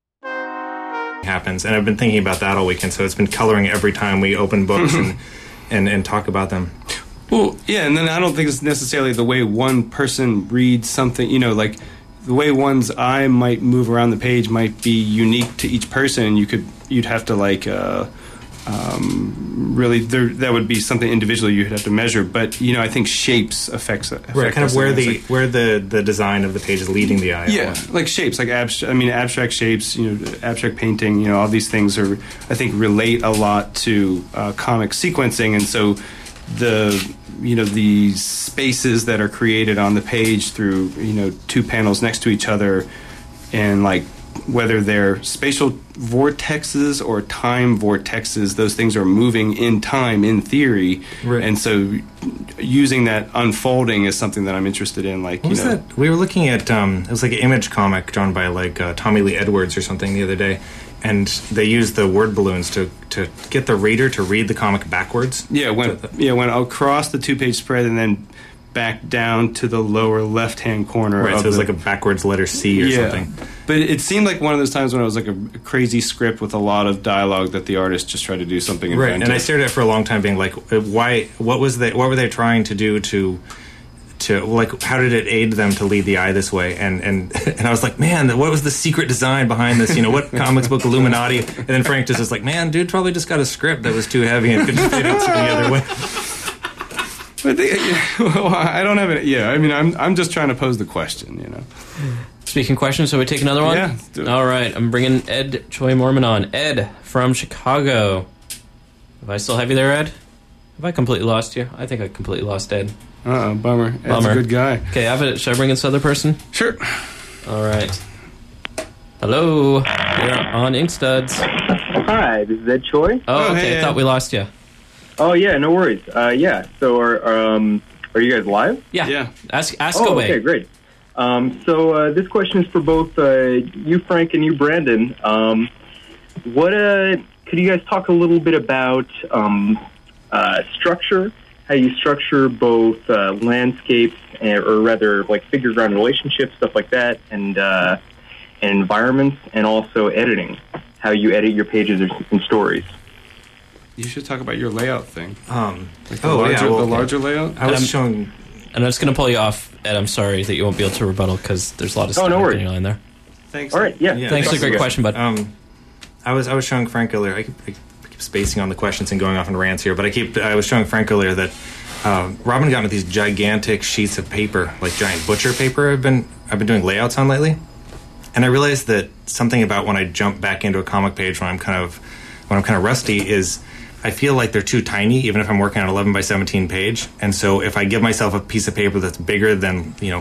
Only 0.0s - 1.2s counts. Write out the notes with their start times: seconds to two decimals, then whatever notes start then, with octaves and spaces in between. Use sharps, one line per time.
0.24 C4 D#4 F#4 C5
0.92 A#4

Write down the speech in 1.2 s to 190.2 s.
happens. And I've been thinking about that all weekend. So it's been coloring every time we open books and, and and talk about them. Well, yeah, and then I don't think it's necessarily the way one person reads something. You know, like the way one's eye might move around the page might be unique to each person. You could you'd have to like uh, um, really there that would be something individually you'd have to measure. But you know, I think shapes affects affect Right, kind of where the like- where the the design of the page is leading the eye. yeah, like shapes, like abstract. I mean, abstract shapes. You know, abstract painting. You know, all these things are, I think, relate a lot to uh, comic sequencing, and so the you know the spaces that are created on the page through you know two panels next to each other, and like whether they're spatial vortexes or time vortexes, those things are moving in time in theory, Right. and so using that unfolding is something that I'm interested in. Like What you was know, that? We were looking at um, it was like an image comic drawn by like uh, Tommy Lee Edwards or something the other day, and they used the word balloons to to get the reader to read the comic backwards. Yeah, went yeah went across the two page spread and then back down to the lower left hand corner. Right, of so it was the- like a backwards letter C or something. but it seemed like one of those times when it was like a, crazy script with a lot of dialogue that the artist just tried to do something Right, inventive. and I stared at it for a long time, being like, uh, "Why? What was they? What were they trying to do to?" To like, how did it aid them to lead the eye this way? And and and I was like, man, what was the secret design behind this? You know, what comics book Illuminati? And then Frank just was like, man, dude, probably just got a script that was too heavy and couldn't fit it the other way. But they, well, I don't have it. Yeah, I mean, I'm I'm just trying to pose the question. You know, Speaking questions, so we take another one? Yeah, let's do it. All right, I'm bringing Ed Choi Mormon on. Ed from Chicago. Have I still have you there, Ed? Have I completely lost you? I think I completely lost Ed. uh, oh, bummer. That's Bummer. a good guy. Okay, I have it. Should I bring in this other person? Sure. All right. Hello, you're on Inkstuds. Hi, this is Ed Choi. Oh, Oh, okay. hey, I thought we lost you. Oh yeah, no worries. Uh, yeah, so are um, are you guys live? Yeah. Yeah. Ask ask oh, away. okay, great. Um, so uh, this question is for both uh, you, Frank, and you, Brandon. Um, what uh, could you guys talk a little bit about um, uh, structure? How you structure both uh, landscapes, and, or rather, like figure ground relationships, stuff like that, and uh, and environments, and also editing. How you edit your pages and stories. You should talk about your layout thing. Um, Like the oh larger, yeah, well, the okay. larger layout. I was showing. And I'm just going to pull you off, Ed. I'm sorry that you won't be able to rebuttal because there's a lot of stuff Oh, stuff no in your line there. Thanks. All right, yeah. Yeah, Thanks for the great question, bud. Um, I was I was showing Frank earlier. I keep, I keep spacing on the questions and going off on rants here, but I keep I was showing Frank earlier that um, Robin got me these gigantic sheets of paper, like giant butcher paper. I've been I've been doing layouts on lately, and I realized that something about when I jump back into a comic page when I'm kind of when I'm kind of rusty is. I feel like they're too tiny, even if I'm working on an 11 by 17 page. And so, if I give myself a piece of paper that's bigger than you know,